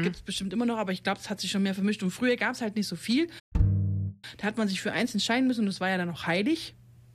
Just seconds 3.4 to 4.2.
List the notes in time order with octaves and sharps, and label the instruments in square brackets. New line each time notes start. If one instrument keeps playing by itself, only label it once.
[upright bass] G2 D#3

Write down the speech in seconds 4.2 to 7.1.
Da hat man sich für eins entscheiden müssen und das war ja dann noch heilig.